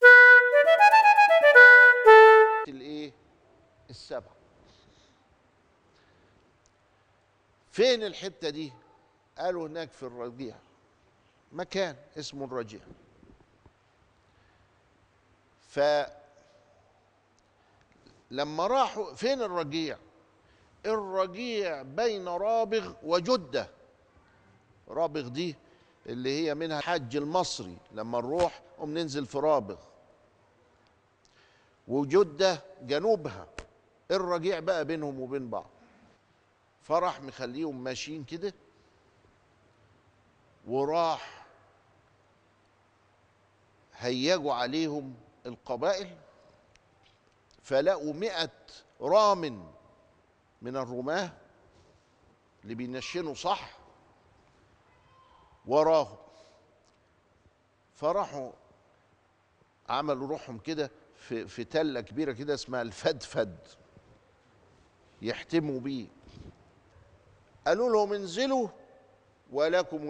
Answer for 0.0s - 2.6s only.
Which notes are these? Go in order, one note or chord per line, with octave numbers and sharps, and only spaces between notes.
B4
D5
E5
G#5
A5
G#5
G#5
E5
D5
B4
A4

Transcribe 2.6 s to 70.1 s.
الإيه؟ السبع. فين الحتة دي؟ قالوا هناك في الرجيع مكان اسمه الرجيع. ف لما راحوا فين الرجيع؟ الرجيع بين رابغ وجدة. رابغ دي اللي هي منها الحج المصري. لما نروح قوم ننزل في رابغ. وجدة جنوبها. الرجيع بقى بينهم وبين بعض. فراح مخليهم ماشيين كده. وراح هيجوا عليهم القبائل فلقوا مئة رام من الرماة اللي بينشنوا صح وراهم. فراحوا عملوا روحهم كده في في تلة كبيرة كده اسمها الفدفد. يحتموا بيه. قالوا لهم انزلوا ولكم